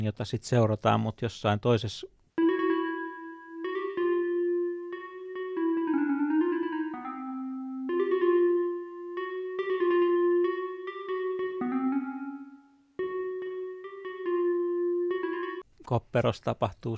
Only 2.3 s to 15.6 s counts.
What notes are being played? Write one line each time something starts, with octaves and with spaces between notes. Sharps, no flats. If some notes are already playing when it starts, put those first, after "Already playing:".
E4
F#4
F#4
E4
F#4
G4
F4
F#4
F#4
E4
E4
D#4
C#4
D4
C#4
D4
D#4
F4
E4
E4
D#4
B3
C4
F4
G4
F#4
F4
F#4
G4
F#4
F4
F4
F4
F#4
G4
F#4
F#4
B3
C4
C#4
F#4
F#4
G4
F#4
F4
F#4
E4
F4
F#4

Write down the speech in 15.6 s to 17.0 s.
kopperossa tapahtuu